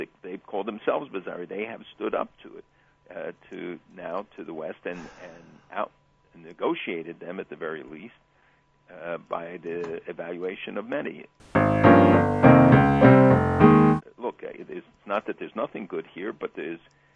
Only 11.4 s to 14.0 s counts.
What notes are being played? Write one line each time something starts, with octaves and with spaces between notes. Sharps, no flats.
G#1
G2 F3 A#3 C#4
G1
F2 C3 D#3 A#3
C#2
C3 G3 C4
F1
D#2 D#3 G#3